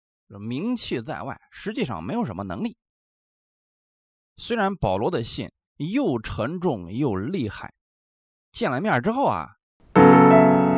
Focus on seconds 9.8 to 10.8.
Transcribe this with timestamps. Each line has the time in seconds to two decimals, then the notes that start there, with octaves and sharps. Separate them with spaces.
9.96 C#3 F#3 B3 A4
10.13 A4
10.31 E5